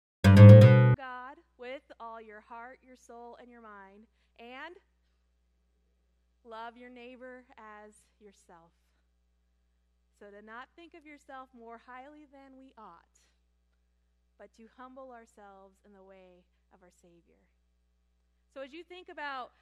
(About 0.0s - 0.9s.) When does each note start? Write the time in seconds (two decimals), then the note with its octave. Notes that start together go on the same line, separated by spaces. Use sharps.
0.24 G2
0.37 G#2
0.49 A2
0.61 B2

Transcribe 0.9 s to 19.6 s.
God with all your heart, your soul, and your mind. And Love your neighbor as yourself. So to not think of yourself more highly than we ought, but to humble ourselves in the way of our Savior. So as you think about